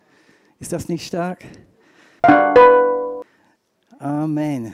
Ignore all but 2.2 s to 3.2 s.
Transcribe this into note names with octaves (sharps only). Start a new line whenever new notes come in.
F5
D4 F#5
B4